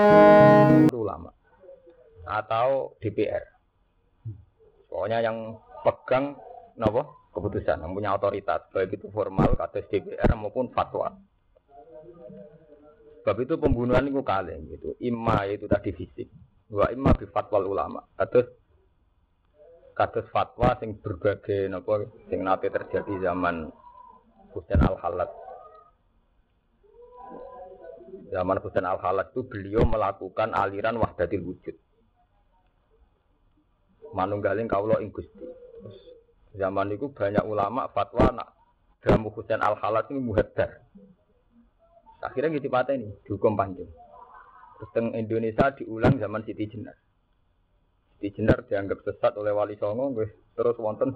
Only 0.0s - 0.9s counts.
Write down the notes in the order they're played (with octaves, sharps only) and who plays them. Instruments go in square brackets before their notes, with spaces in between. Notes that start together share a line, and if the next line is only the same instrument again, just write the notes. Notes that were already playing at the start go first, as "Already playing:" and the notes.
Already playing: [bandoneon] G#3
[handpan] E3 B3 D#4 A#4
C#3
E3 B3 D#4 A#4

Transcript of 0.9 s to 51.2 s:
itu ulama atau DPR. Pokoknya yang pegang nopo keputusan, yang punya otoritas, baik itu formal, kata DPR maupun fatwa. Sebab itu pembunuhan itu kali gitu. Imma itu tadi fisik, wa imma bi fatwa ulama. Kados kados fatwa sing berbagai nopo sing nate terjadi zaman Husain al Halat. Zaman Husain al Halat itu beliau melakukan aliran wahdatil wujud. Manunggaling kaulo ing Gusti. Zaman itu banyak ulama fatwa nak dalam Husain al Halat ini muhaddar. Akhirnya gitu patah ini dihukum panjang. Terus Indonesia diulang zaman Siti Jenar. Siti Jenar dianggap sesat oleh Wali Songo, terus wonten